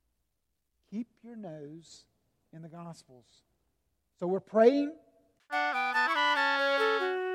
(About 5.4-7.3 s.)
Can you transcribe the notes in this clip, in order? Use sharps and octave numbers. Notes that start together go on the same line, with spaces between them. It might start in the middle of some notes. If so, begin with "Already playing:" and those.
D4 F#5
B3 G5
B3 A5
E4 C#6
D4 B5
C#4 A5
C#5
A4
F#4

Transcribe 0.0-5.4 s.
Keep your nose in the Gospels. So we're praying